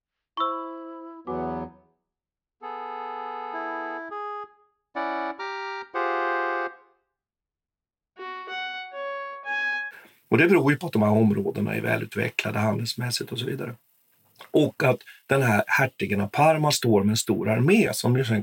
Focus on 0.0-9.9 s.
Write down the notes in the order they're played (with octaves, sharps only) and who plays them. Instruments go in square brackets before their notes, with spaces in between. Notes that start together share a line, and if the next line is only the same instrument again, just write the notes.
[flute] E4 [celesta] C5 B5 [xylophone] C#6 E6
[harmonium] E2 F#3 B3 [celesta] F#4 G#5 D6 [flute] F#5
[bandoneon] B3 G#4 A4
[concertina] E4
G#4
[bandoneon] C#4 E4 D5 F#5
G4 A#5 D6 F6
F4 G4 G#4 C5 F#5
[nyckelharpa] F#4
F#5
C#5
G#5